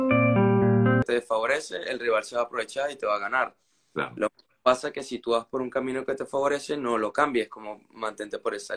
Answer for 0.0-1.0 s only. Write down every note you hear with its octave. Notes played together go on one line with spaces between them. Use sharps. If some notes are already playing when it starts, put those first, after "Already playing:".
Already playing: C4
A#2 D5
G3
A#2
C4